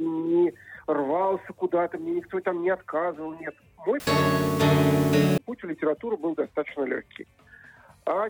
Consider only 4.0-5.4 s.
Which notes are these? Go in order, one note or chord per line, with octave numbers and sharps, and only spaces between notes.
F#2 D3 A3 C#5
F#2 D3 A3
D3 F#3